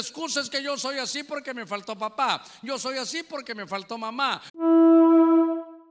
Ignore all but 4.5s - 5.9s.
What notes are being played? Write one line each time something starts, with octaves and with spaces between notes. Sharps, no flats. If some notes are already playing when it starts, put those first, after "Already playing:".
E4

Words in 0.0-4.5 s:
excusas que yo soy así porque me faltó papá. Yo soy así porque me faltó mamá.